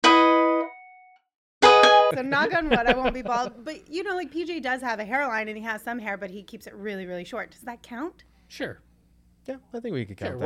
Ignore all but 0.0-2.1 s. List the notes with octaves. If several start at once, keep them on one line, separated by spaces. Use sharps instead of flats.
E4 B4 D#5 F#5
G#4 B4 D#5 F#5
G#5